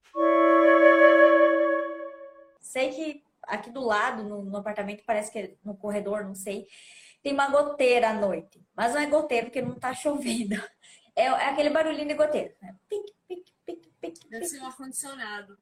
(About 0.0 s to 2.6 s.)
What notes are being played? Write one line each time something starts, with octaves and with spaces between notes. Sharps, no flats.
E4 C#5 D5 C#6